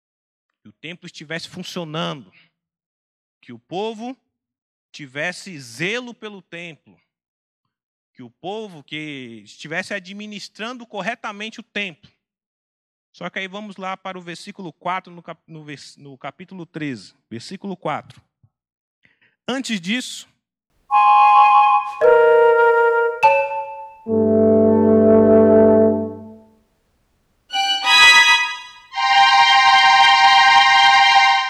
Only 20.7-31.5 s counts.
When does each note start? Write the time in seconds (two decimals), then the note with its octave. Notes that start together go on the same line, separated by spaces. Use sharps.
20.91 G#5 C6 C#6
22.01 A#4 B4 D#5
23.23 C#5 A5 E7
24.08 G2 A3
27.52 G5 F#6
27.84 A#5 B5 D#6 G#6 B6
28.90 G5 A#5 C6